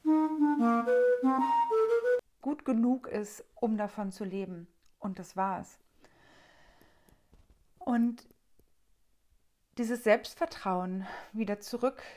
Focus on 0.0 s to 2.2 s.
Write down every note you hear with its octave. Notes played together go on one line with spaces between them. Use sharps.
D#4
D4
A#3
B4
C4
A#5
A4
A#4
B4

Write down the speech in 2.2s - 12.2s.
gut genug ist, um davon zu leben. Und das war es. Und dieses Selbstvertrauen, wieder zurück